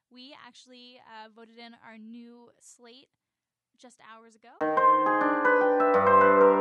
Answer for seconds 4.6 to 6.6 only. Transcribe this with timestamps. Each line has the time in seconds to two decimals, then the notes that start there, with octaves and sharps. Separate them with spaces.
4.61 D#3
4.77 C5
5.06 G#4
5.21 D4
5.45 B4
5.61 G5
5.80 E5
5.94 G2
6.07 C5
6.21 B4
6.41 A#4